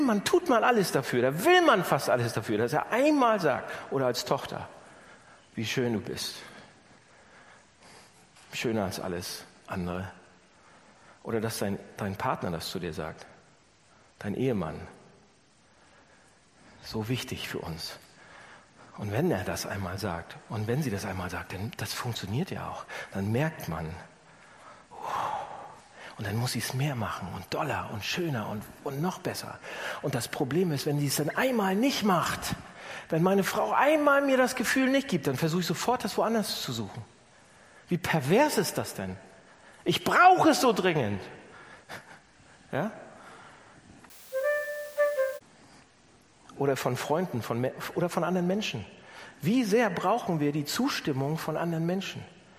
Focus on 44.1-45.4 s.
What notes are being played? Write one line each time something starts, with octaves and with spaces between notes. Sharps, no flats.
C5
D5
D5
C5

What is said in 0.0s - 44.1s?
man, tut man alles dafür, da will man fast alles dafür, dass er einmal sagt, oder als Tochter, wie schön du bist. Schöner als alles andere. Oder dass dein, dein Partner das zu dir sagt, dein Ehemann. So wichtig für uns. Und wenn er das einmal sagt, und wenn sie das einmal sagt, dann das funktioniert ja auch, dann merkt man, Und dann muss sie es mehr machen und doller und schöner und, und noch besser. Und das Problem ist, wenn sie es dann einmal nicht macht, wenn meine Frau einmal mir das Gefühl nicht gibt, dann versuche ich sofort, das woanders zu suchen. Wie pervers ist das denn? Ich brauche es so dringend. Ja?